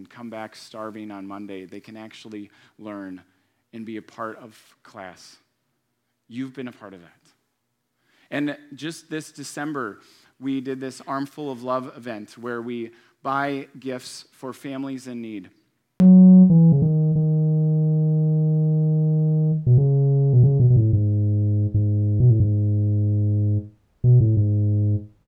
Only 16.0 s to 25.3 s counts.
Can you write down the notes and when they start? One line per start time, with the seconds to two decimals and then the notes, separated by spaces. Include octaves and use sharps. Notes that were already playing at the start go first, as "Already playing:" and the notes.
Already playing: F#3
16.50 E3
16.72 C#3
16.82 D#3
17.15 D#3
19.66 B2
19.78 C#3
20.33 B2
20.43 C#3
20.60 B2
20.70 B2
20.76 A2
20.93 G#2
21.74 G#2
22.20 B2
22.30 A2
22.40 G#2
24.04 B2
24.20 A2
24.37 G#2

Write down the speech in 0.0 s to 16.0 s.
and come back starving on Monday. They can actually learn and be a part of class. You've been a part of that. And just this December, we did this Armful of Love event where we buy gifts for families in need.